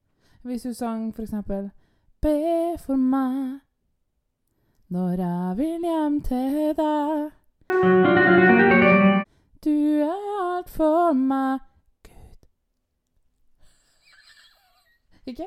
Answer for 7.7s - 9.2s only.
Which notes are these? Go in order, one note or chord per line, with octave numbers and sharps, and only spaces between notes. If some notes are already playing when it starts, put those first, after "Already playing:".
Already playing: F#4
F#3
D4 F4
F#4
F#3 F4
F#4
A#3 F#4
G4
F#3 C#5
D5
G3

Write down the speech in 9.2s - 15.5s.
Du er alt for meg, Ikke?